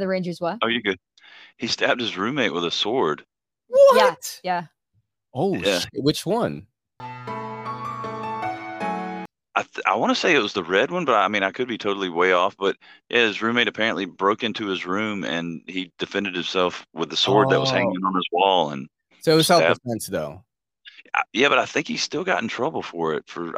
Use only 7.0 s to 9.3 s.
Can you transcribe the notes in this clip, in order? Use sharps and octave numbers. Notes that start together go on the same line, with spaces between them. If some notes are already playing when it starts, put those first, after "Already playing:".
Already playing: B2 A5
A3 B5
B2 C#6
D6
A3 C#6
A5
A2 F#5
F#3 A3 G#5